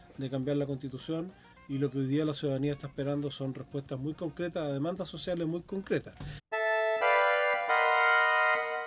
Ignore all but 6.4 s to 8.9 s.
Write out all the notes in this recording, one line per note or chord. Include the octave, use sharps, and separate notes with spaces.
A4 E5 A5
B4 D5 F5 G5 B5
A#4 D#5 F#5 B5 C6